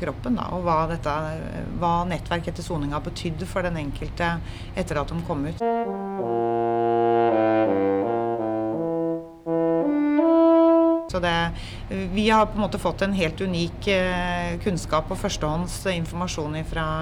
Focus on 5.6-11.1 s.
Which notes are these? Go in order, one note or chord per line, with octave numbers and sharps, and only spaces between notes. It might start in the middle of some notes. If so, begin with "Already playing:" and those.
Already playing: A#3
G3
A#2
A2
G2
A#2
A2
E3
E3
D4
E4